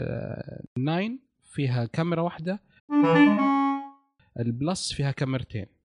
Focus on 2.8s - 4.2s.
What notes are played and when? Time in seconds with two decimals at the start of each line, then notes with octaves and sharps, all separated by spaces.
2.91 D4
3.02 E3
3.14 D4
3.26 G#3
3.38 C#4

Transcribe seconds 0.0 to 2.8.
ال nine فيها كاميرا واحدة